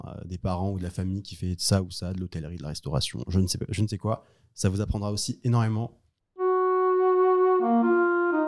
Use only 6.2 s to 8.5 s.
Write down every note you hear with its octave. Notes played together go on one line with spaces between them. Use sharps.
F#4
A#3
F4
D#4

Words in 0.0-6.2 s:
des parents ou de la famille qui fait ça ou ça, de l'hôtellerie, de la restauration, je ne sais, je ne sais quoi. Ça vous apprendra aussi énormément